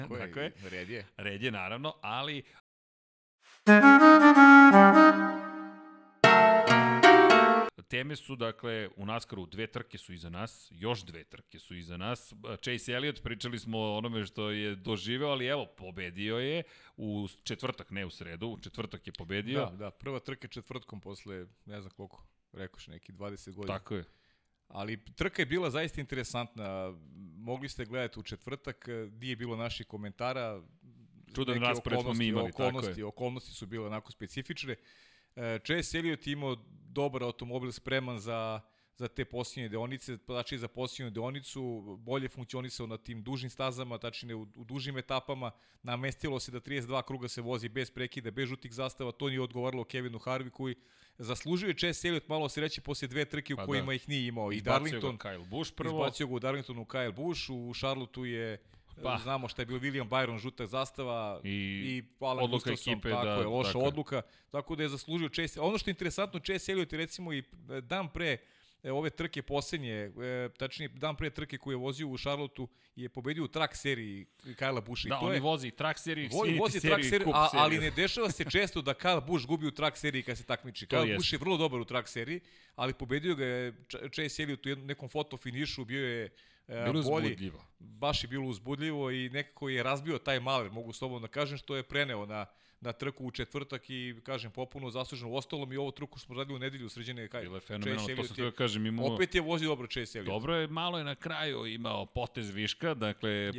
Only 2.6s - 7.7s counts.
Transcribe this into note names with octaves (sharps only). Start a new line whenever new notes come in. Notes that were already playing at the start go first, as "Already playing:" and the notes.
G#3
C#4
D#4
D4
C#4
G3
D#4
F#3 A3 A#4 E5
B2 A#3
D#4 E4 F#4 G4 F5
A3 A#3